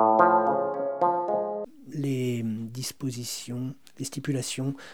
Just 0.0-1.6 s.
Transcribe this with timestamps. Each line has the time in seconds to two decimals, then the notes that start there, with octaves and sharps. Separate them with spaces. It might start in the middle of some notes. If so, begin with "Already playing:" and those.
Already playing: A2
0.19 F3
0.47 C#3
0.74 C#4
1.01 F3
1.28 G#3